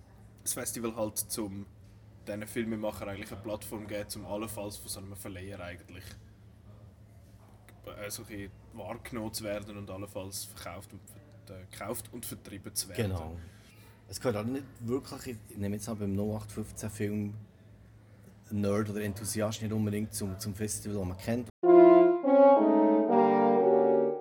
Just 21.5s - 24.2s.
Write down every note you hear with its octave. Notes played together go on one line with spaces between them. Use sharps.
F3 E4 F4
C4 C#4
G#3 A3 C#4 D#4
D3 G3 A#3
D3 A#3 C#4 F#4 G4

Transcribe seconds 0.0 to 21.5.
Festival halt zum diesen Filmemacher eigentlich eine Plattform geben, um allenfalls von so einem Verleiher eigentlich äh, so ein wahrgenommen zu werden und allenfalls verkauft und, äh, gekauft und vertrieben zu werden. Genau. Es gehört auch nicht wirklich, ich nehme jetzt mal beim 0815 Film Nerd oder Enthusiast nicht unbedingt zum, zum Festival, das man kennt.